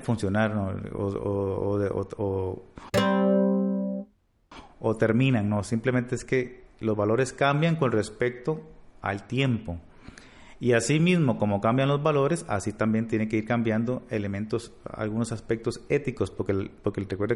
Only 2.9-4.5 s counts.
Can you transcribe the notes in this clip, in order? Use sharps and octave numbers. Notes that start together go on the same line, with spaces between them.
G3 C4